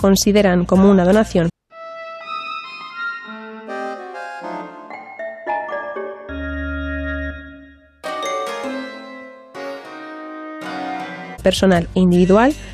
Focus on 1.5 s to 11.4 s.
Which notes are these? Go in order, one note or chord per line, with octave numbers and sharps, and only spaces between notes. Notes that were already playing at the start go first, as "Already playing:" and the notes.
E5
D#6 E6
C6 D#6
F6 A#6
A3
C4 G4 C5 D5 D#5
F#4
C5 F5 G#5
F3 F#3 A3 D4 D#4 F4
F#5 G5
E5
F4 D#5 F#5 G#5 A#5
D5 F#5 D6
G4 C#5
D2 C#4 D#5 F6 G#6 A#6
D4 D#4 F#4 D5 D#5 G5
G4 A4 C#5 C7
A3 F4 G#4 A#4
C4 C5 E5
G#3 A#3 C#4 F#4
C4 D#4
F#2 B2 C#4 D4 F4 F#5
F3 C4 B4